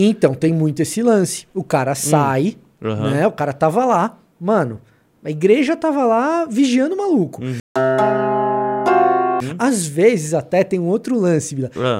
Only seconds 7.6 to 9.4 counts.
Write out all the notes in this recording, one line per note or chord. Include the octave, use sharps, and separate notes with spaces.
C3
G#3
F4 F#4 C5